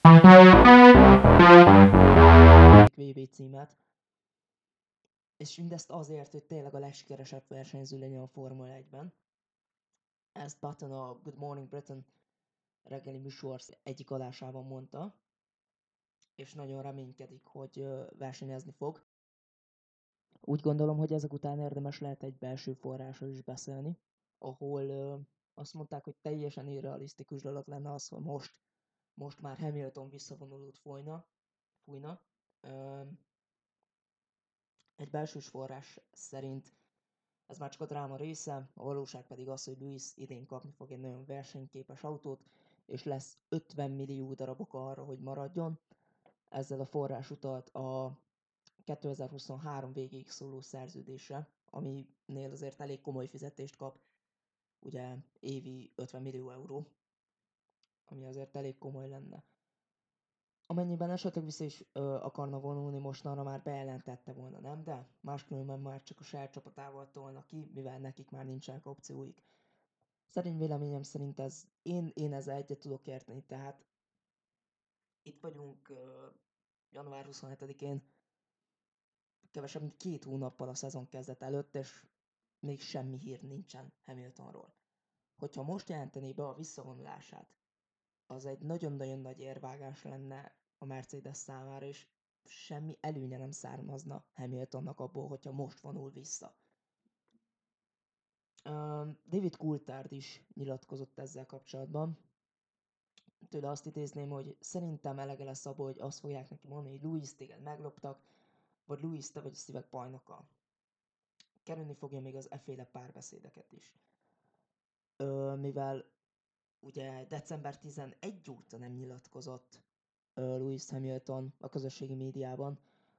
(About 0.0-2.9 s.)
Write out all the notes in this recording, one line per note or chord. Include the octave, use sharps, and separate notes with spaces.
E3
F#3
A1
B3
C2
E1
F3
G2
F#1
E2
G#2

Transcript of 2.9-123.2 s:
VB címet, és mindezt azért, hogy tényleg a legsikeresebb versenyző legyen a Formula 1-ben. Ezt Button a Good Morning Britain reggeli műsor egyik adásában mondta, és nagyon reménykedik, hogy versenyezni fog. Úgy gondolom, hogy ezek után érdemes lehet egy belső forrásról is beszélni, ahol azt mondták, hogy teljesen irrealisztikus dolog lenne az, hogy most, most már Hamilton visszavonulót folyna, fújna. Egy belsős forrás szerint ez már csak a dráma része, a valóság pedig az, hogy Lewis idén kapni fog egy nagyon versenyképes autót, és lesz 50 millió darabok arra, hogy maradjon. Ezzel a forrás utalt a 2023 végéig szóló szerződésre, aminél azért elég komoly fizetést kap ugye évi 50 millió euró, ami azért elég komoly lenne. Amennyiben esetleg vissza is ö, akarna vonulni, mostanra már bejelentette volna, nem? De máskülönben már csak a saját csapatával tolna ki, mivel nekik már nincsenek opcióik. Szerint véleményem szerint ez, én, én ezzel egyet tudok érteni, tehát itt vagyunk ö, január 27-én, kevesebb mint két hónappal a szezon kezdet előtt, és még semmi hír nincsen Hamiltonról. Hogyha most jelentené be a visszavonulását, az egy nagyon-nagyon nagy érvágás lenne a Mercedes számára, és semmi előnye nem származna Hamiltonnak abból, hogyha most vonul vissza. David Coulthard is nyilatkozott ezzel kapcsolatban. Tőle azt idézném, hogy szerintem elege lesz abból, hogy azt fogják neki mondani, hogy Louis téged megloptak, vagy Louis te vagy a szívek bajnoka kerülni fogja még az efféle párbeszédeket is. Ö, mivel ugye december 11 óta nem nyilatkozott ö, Louis Hamilton a közösségi médiában.